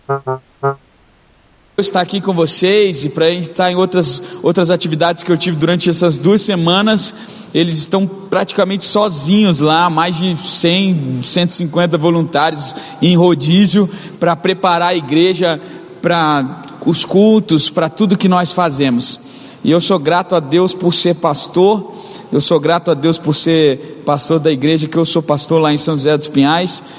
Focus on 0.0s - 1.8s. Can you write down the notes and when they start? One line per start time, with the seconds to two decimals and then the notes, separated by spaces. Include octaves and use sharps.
0.09 C#3
0.27 C3
0.63 C#3